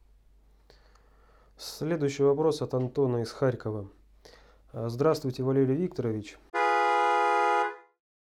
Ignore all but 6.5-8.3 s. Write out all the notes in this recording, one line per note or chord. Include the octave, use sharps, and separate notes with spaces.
F4 G#4 B4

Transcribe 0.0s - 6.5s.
Следующий вопрос от Антона из Харькова. А, здравствуйте, Валерий Викторович.